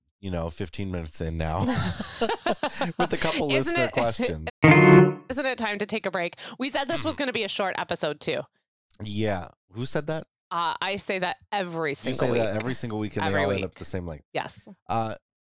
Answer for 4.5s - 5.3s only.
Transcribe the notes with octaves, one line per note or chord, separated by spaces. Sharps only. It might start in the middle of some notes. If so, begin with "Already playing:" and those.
D3 D#3 F#3 F4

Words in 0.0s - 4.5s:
You know, 15 minutes in now with a couple Isn't listener it, questions.